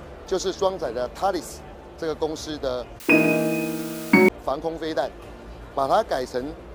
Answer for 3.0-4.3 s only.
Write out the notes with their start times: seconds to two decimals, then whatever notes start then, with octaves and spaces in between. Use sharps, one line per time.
3.08 E3 A#3 D#4 D#7
4.13 F#3 C#7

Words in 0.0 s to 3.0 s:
就是装载的 Talis 这个公司的